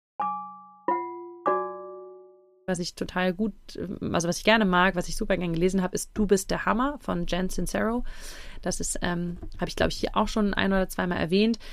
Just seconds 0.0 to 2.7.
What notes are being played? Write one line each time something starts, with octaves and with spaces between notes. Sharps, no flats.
G#5 D6
F4 F#5
F#4 D5 G#5 D6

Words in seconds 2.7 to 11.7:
was ich total gut, also was ich gerne mag, was ich super gerne gelesen habe, ist Du bist der Hammer von Jen Sincero. Das ist, ähm, habe ich, glaube ich, hier auch schon ein oder zweimal erwähnt.